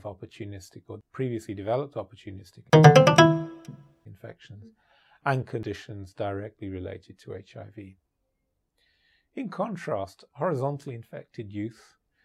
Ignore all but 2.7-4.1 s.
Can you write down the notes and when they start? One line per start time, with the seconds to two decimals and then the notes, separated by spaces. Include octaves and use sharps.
2.73 D#3
2.85 D3
2.96 C4
3.07 D4
3.18 E4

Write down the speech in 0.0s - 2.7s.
opportunistic or previously developed opportunistic